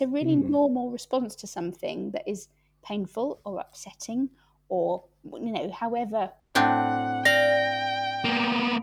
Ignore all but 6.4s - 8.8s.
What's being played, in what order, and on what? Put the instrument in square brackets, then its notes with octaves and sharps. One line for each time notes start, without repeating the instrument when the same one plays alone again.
[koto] A2 C4 D4 [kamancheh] F#5
[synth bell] D5 A#6 [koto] F5 [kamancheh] G5
[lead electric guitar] A#3 B3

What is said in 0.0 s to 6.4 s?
a really Mm. normal response to something that is painful or upsetting or you know however